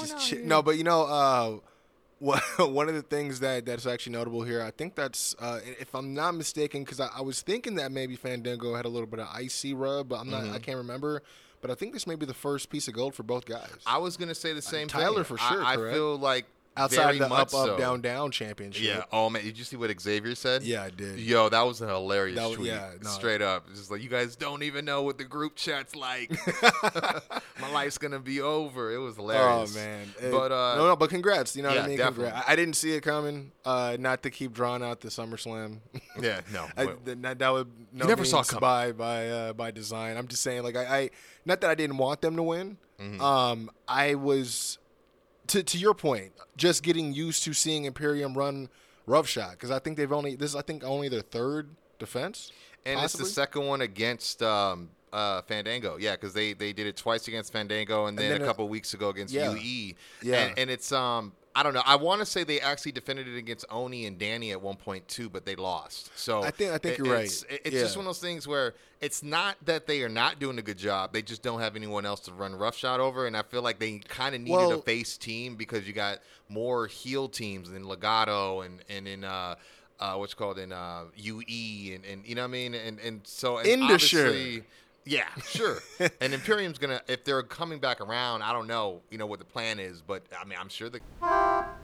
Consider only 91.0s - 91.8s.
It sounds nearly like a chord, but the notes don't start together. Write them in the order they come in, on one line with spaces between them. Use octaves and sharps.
F4 E4 G4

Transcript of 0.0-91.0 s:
just chi- no, but you know, uh, what, one of the things that that's actually notable here, I think that's, uh, if I'm not mistaken, because I, I was thinking that maybe Fandango had a little bit of icy rub, but I'm not, Mm-hmm. I can't remember. But I think this may be the first piece of gold for both guys. I was gonna say the same thing. Tyler for sure, I, I feel like Outside the up, up, so. down, down championship. Yeah. Oh man, did you see what Xavier said? Yeah, I did. Yo, that was a hilarious That was- tweet. yeah, no. Straight up, just like you guys don't even know what the group chat's like. My life's gonna be over. It was hilarious. Oh man! It- but uh, no, no, but congrats. You know what I mean? definitely. Congrats. I, I didn't see it coming. Uh, not to keep drawing out the SummerSlam. yeah, no. I, that, that would no never saw it coming. by by uh, by design. I'm just saying, like I, I, not that I didn't want them to win. Mm-hmm. Um, I was to to your point, just getting used to seeing Imperium run roughshod because I think they've only this is I think only their third defense. and possibly? it's the second one against um, uh, Fandango. Yeah, because they, they did it twice against Fandango, and then, then a it- couple weeks ago against Yeah. UE. Yeah. and, and it's um. I don't know. I want to say they actually defended it against Oni and Danny at one point too, but they lost. So I think- I think it- you're right. It's, it's Yeah. just one of those things where it's not that they are not doing a good job. They just don't have anyone else to run roughshod over, and I feel like they kind of needed Well- a face team because you got more heel teams than Legado and and in uh, uh, what's called in uh, UE and, and you know what I mean, and and so and Indus Sher. obviously- Yeah, sure. and Imperium's gonna if they're coming back around. I don't know, you know what the plan is, but I mean, I'm sure they're